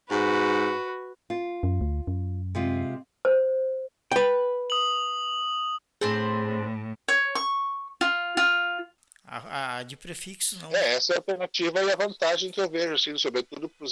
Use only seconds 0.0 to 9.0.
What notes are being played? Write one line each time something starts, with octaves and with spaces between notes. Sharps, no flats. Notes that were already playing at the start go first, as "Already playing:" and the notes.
G#2 F#4 B4
F4
F#2
D2
F#2
C3 G#3 F4
C5
B4 G5
D#6 F#7
A2 C4 D4 G#4 C5
C#5
C#6
F4
F4